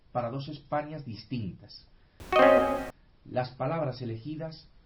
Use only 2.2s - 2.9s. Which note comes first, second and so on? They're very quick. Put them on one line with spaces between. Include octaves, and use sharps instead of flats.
F#4 D#5 C4 C#4